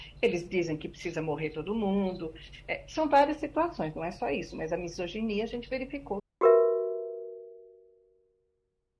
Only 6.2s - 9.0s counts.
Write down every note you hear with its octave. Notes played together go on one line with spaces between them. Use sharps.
F#4 G4 A#4 B4 E5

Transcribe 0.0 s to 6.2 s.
eles dizem que precisa morrer todo mundo. É, são várias situações, não é só isso, mas a misoginia a gente verificou